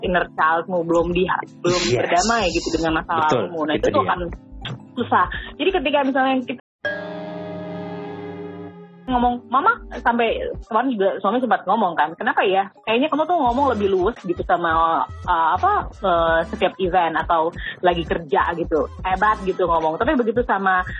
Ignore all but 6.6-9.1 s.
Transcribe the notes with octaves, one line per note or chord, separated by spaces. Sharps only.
G2 C#3 F3 D#4 G#4 D5